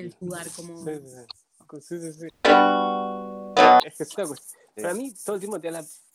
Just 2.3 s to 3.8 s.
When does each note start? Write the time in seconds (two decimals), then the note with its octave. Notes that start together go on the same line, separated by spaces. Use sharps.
2.45 G3 B3 D4 F#4
3.57 B2 F#3 B3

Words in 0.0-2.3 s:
el sudar, como... Sí, sí, sí. Sí, sí, sí.